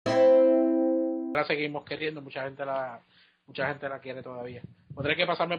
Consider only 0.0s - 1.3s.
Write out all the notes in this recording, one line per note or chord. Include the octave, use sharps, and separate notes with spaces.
C4 E4 C#5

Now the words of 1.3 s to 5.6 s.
la seguimos queriendo. Mucha gente la. Mucha gente la quiere todavía. Tendré que pasarme